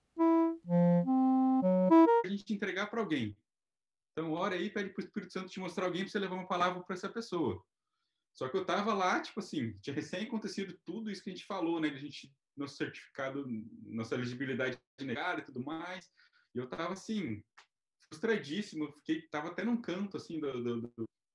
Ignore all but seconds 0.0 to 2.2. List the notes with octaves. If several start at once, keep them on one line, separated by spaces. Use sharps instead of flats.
E4
F3
C4
F#3
E4
A#4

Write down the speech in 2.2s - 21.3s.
a gente entregar para alguém. Então, ora aí, pede para o Espírito Santo te mostrar alguém para você levar uma palavra para essa pessoa. Só que eu estava lá, tipo assim, tinha recém acontecido tudo isso que a gente falou, né? A gente, nosso certificado, nossa elegibilidade negada e tudo mais. E eu estava assim, frustradíssimo, fiquei, tava até num canto, assim, do, do, do